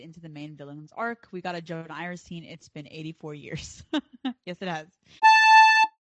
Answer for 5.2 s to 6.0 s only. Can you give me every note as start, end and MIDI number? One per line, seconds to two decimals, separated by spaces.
5.24 5.83 81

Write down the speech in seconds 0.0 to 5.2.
into the main villain's arc. We got a Joan Iris scene. It's been 84 years. yes, it has.